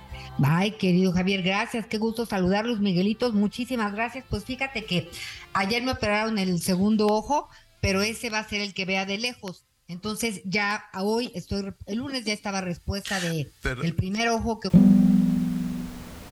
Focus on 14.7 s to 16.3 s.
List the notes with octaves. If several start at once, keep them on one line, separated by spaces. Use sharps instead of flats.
F3 G3 B3